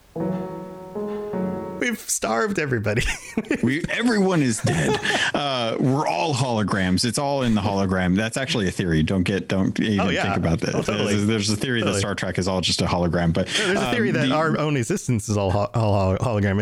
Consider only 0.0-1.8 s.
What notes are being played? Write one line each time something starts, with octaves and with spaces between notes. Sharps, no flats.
E3
F#3
G#3
F#3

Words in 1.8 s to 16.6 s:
we've starved everybody. we everyone is dead. Uh, we're all holograms. It's all in the hologram. That's actually a theory. Don't get don't even Oh, yeah. think about that. Oh, totally. There's, there's a theory Totally. that Star Trek is all just a hologram. But There's a theory um, that the- our own existence is all, ho- all hologram,